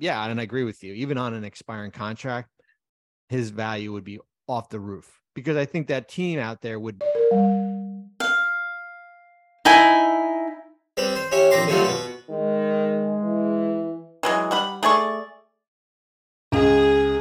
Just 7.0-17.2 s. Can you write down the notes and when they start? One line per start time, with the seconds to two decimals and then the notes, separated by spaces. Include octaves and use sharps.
7.01 D5
7.15 A#4
7.31 G3
8.20 F5
9.65 D#4 E4 G#5
10.97 G3 C4 B4
11.15 C5
11.32 C#4 E4 G4
11.51 A#1 C4 G5 A#5 C6 D6
11.68 D3 F#3 G3 A3 C4 F4
11.84 B2 B4
12.30 D#3 G#3
13.23 E3
14.23 E3 F#3 G#3
14.51 G3 F#5 B5
14.83 A3 G#4 D5 C#6
16.52 C#2 G#4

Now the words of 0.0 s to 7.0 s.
Yeah. And I agree with you. Even on an expiring contract, his value would be off the roof because I think that team out there would